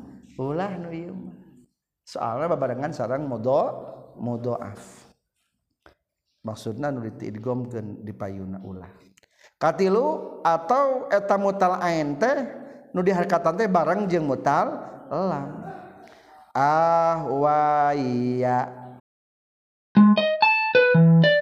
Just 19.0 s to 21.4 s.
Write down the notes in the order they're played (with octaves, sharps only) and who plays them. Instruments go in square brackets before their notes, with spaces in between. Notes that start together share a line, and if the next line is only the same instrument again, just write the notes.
[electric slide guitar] G#3
D#5
A5
B4
E3
D5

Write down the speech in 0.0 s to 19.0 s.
Ulah nu ieu mah. Soalna babarengan sareng modo modoaf. Maksudna nu diidgomkeun di payuna ulah. Katilu atau eta mutal ain teh nu diharkatan teh bareng jeung mutal elang. Ahwaya